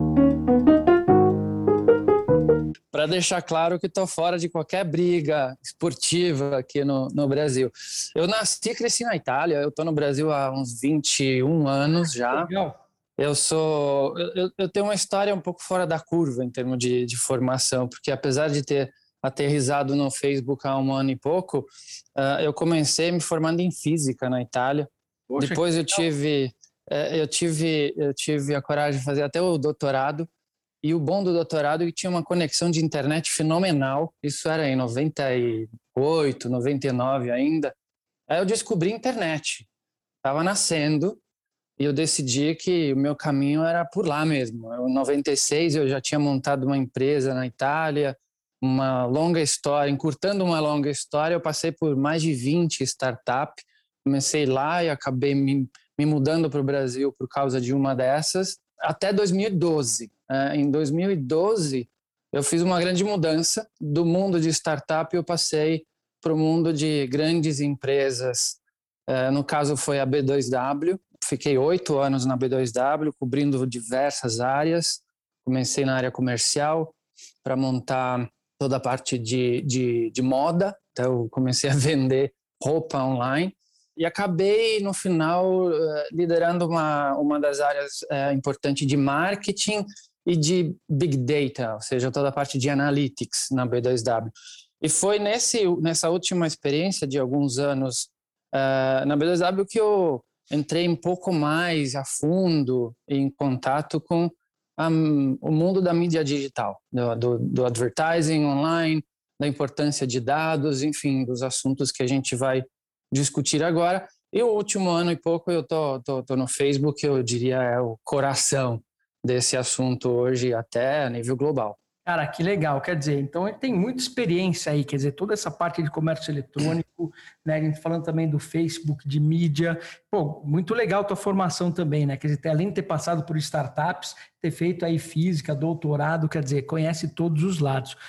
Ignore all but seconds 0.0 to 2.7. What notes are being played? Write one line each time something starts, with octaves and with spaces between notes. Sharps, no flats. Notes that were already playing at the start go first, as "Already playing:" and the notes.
Already playing: D#2 D#3
C#4
B3
D#4
F4
G#2 D#3 F#4
G#4
A#4
G#4
D#2 D#3 B4
A#4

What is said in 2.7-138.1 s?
Para deixar claro que estou fora de qualquer briga esportiva aqui no, no Brasil. Eu nasci e cresci na Itália, eu estou no Brasil há uns 21 anos já. Legal. Eu sou. Eu, eu tenho uma história um pouco fora da curva em termos de, de formação, porque apesar de ter aterrizado no Facebook há um ano e pouco, uh, eu comecei me formando em física na Itália. Poxa, Depois eu tive, é, eu tive, eu tive a coragem de fazer até o doutorado. E o bom do doutorado é que tinha uma conexão de internet fenomenal. Isso era em 98, 99 ainda. Aí eu descobri internet. Estava nascendo e eu decidi que o meu caminho era por lá mesmo. Em 96 eu já tinha montado uma empresa na Itália, uma longa história, encurtando uma longa história, eu passei por mais de 20 startups, comecei lá e acabei me, me mudando para o Brasil por causa de uma dessas, até 2012. É, em 2012, eu fiz uma grande mudança do mundo de startup, eu passei para o mundo de grandes empresas. É, no caso, foi a B2W. Fiquei oito anos na B2W, cobrindo diversas áreas. Comecei na área comercial para montar toda a parte de, de, de moda. Então, eu comecei a vender roupa online e acabei no final eh, liderando uma, uma das áreas é, importantes de marketing e de big data, ou seja, toda a parte de analytics na B2W. E foi nesse, nessa última experiência de alguns anos uh, na B2W que eu entrei um pouco mais a fundo em contato com um, o mundo da mídia digital, do, do, do, advertising online, da importância de dados, enfim, dos assuntos que a gente vai discutir agora. E o último ano e pouco eu tô, tô, tô no Facebook, eu diria é o coração desse assunto hoje até a nível global. Cara, que legal. Quer dizer, então ele tem muita experiência aí, quer dizer, toda essa parte de comércio eletrônico, né? A gente falando também do Facebook, de mídia. Pô, muito legal tua formação também, né? Quer dizer, além de ter passado por startups, ter feito aí física, doutorado, quer dizer, conhece todos os lados.